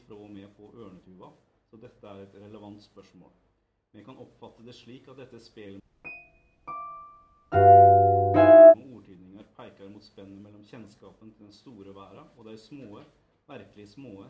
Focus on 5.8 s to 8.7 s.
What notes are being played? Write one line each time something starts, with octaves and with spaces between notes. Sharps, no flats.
D#7
D6
G2 F#4 F5 F6
D#4 E4 C5 E5 F#5 G#5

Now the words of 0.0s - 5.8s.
fra og med på Ørnetuva, så dette er et relevant spørsmål. Vi kan oppfatte det slik at dette spelet